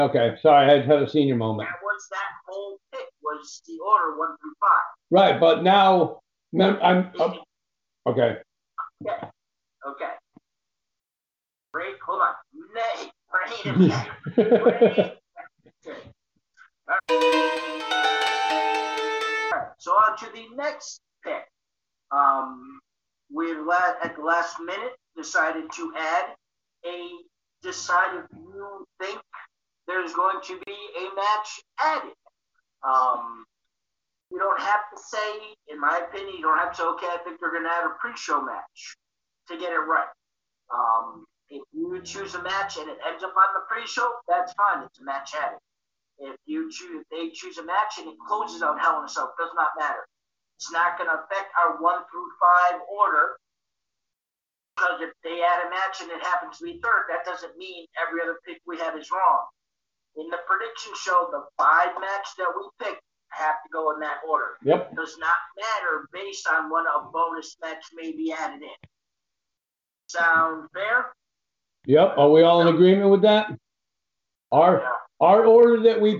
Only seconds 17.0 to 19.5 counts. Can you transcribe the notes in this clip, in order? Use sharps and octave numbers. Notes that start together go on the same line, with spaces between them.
D#4 B4
B4
D#4 C5
D#4
A4
F#5
A4 G5
F#5
A4 G5
D#4
A4
A4
A4